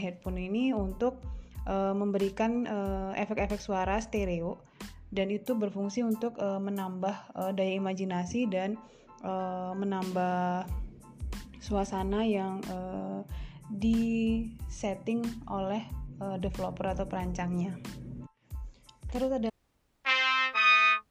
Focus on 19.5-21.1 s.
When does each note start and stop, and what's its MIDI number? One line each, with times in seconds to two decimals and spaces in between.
20.06 20.48 60
20.54 20.93 57
20.54 20.93 87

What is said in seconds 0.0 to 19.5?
headphone ini untuk uh, memberikan efek-efek uh, suara stereo dan itu berfungsi untuk uh, menambah uh, daya imajinasi dan uh, menambah suasana yang uh, di setting oleh uh, developer atau perancangnya. Terus ada